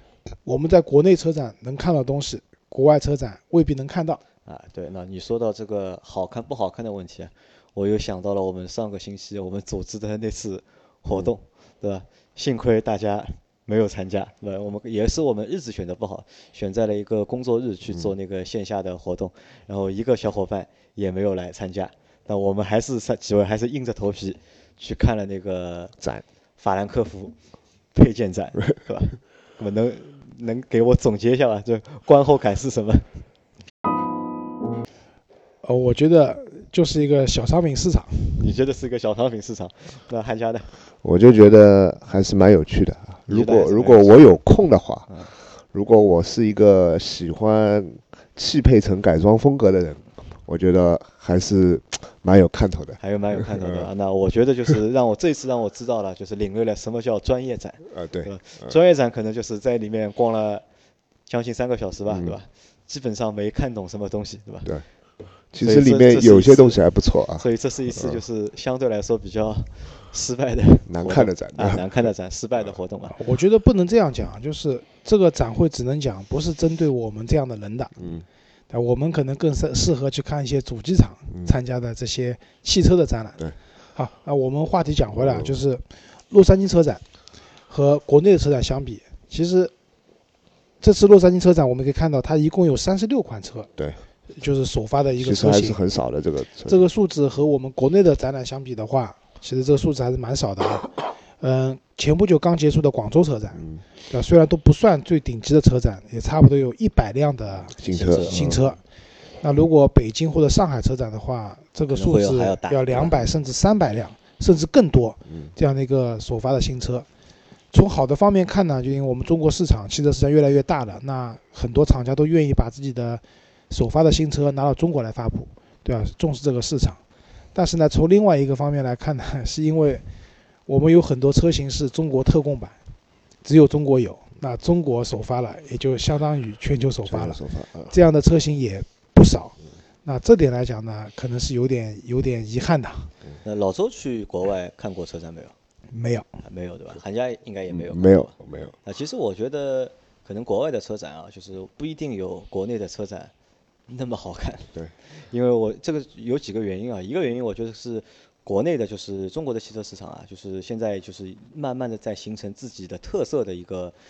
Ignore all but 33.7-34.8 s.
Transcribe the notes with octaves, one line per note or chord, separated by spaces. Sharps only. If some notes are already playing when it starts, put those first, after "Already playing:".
G#2 F3 B3 D#4 B5 D#6
A#2 G#3 B3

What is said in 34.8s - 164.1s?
呃，我觉得就是一个小商品市场。你觉得是一个小商品市场？那韩家的，我就觉得还是蛮有趣的啊。如果如果我有空的话嗯，如果我是一个喜欢汽配城改装风格的人，我觉得还是蛮有看头的。还有蛮有看头的啊。那我觉得就是让我这次让我知道了，就是领略了什么叫专业展。呃，对专业展可能就是在里面逛了将近三个小时吧，嗯对吧？基本上没看懂什么东西，对吧？其实里面有些东西还不错啊，所以这是一次就是相对来说比较失败的难看的展啊，难看的展，失败的活动啊。我觉得不能这样讲，就是这个展会只能讲不是针对我们这样的人的，嗯。啊，我们可能更适适合去看一些主机厂嗯。参加的这些汽车的展览。对，好，那我们话题讲回来就是洛杉矶车展和国内的车展相比，其实这次洛杉矶车展我们可以看到，它一共有三十六款车，对，就是首发的一个车型。实还是很少的这个这个数字和我们国内的展览相比的话，其实这个数字还是蛮少的啊。嗯，前不久刚结束的广州车展，嗯对吧？虽然都不算最顶级的车展，也差不多有一百辆的新车新车。那如果北京或者上海车展的话，这个数字要两百甚至三百辆，甚至更多嗯这样的一个首发的新车。从好的方面看呢，就因为我们中国市场汽车市场越来越大了，那很多厂家都愿意把自己的首发的新车拿到中国来发布，对吧？重视这个市场。但是呢，从另外一个方面来看呢， 是因为我们有很多车型是中国特供版，只有中国有，那中国首发了，也就相当于全球首发了。首发啊，这样的车型也不少。那这点来讲呢，可能是有点有点遗憾的。那老周去国外看过车展没有？没有，啊没有对吧？韩家应该也没有。没有。没有，啊，其实我觉得可能国外的车展啊，就是不一定有国内的车展那么好看。对，因为我这个有几个原因啊，一个原因我觉得是国内的，就是中国的汽车市场啊，就是现在就是慢慢的在形成自己的特色的一个